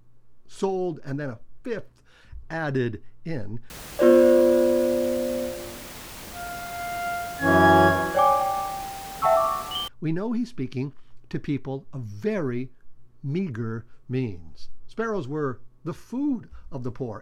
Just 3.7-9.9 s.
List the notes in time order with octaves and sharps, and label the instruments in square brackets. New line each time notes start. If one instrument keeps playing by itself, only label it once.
[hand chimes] B3 F4 C5 D5
[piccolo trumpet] F5
[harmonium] F#2 E3 C#4 [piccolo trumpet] G#6
[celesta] C#5 D5 G5 G#5 D6
G5
E5 F#5 G5 A5 C#6 E6
D6
F#7 G7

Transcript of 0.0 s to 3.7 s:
sold and then a fifth added in.